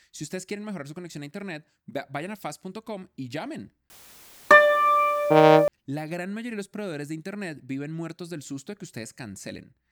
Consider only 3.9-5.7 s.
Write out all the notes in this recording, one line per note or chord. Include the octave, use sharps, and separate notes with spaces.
D5
D#3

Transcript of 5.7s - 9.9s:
La gran mayoría de los proveedores de Internet viven muertos del susto de que ustedes cancelen.